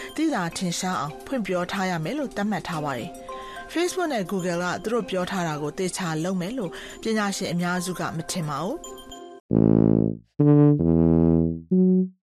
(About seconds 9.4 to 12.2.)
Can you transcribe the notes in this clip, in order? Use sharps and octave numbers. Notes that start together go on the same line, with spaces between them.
A1
D3
E2
F#3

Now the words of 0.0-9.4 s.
သိတာထင်ရှားအောင်ဖွင့်ပြောထားရမယ်လို့သတ်မှတ်ထားပါတယ်။ Facebook နဲ့ Google ကသူတို့ပြောထားတာကိုသေချာလုပ်မယ်လို့ ပညာရှင်အများစုကမထင်ပါဘူး။